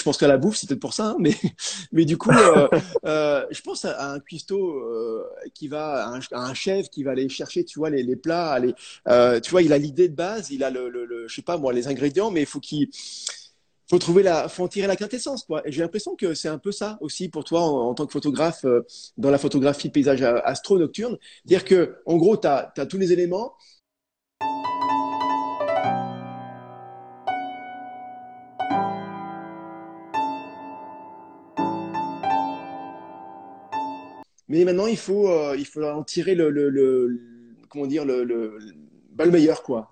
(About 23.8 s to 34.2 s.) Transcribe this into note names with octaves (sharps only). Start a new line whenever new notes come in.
A5
B5
B5
A5
A5
B5
A5
D5
E5
F#5
B2 F#3 G5
F#5
F#5
A2 E3 G3 G5
A5
A2 E3 G3 A5
A5
G5
A5
A5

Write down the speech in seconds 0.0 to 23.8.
Je pense qu'à la bouffe, c'est peut-être pour ça. Hein, mais, mais du coup, je pense à, un cuistot qui va, à un, un, chef qui va aller chercher, tu vois, les, les plats. Aller, tu vois, il a l'idée de base, il a le, le, le, je sais pas moi, les ingrédients, mais il faut qu'il faut trouver la, faut en tirer la quintessence, quoi. Et j'ai l'impression que c'est un peu ça aussi pour toi en, tant que photographe euh, dans la photographie paysage astro nocturne, dire que en gros tu as, tous les éléments,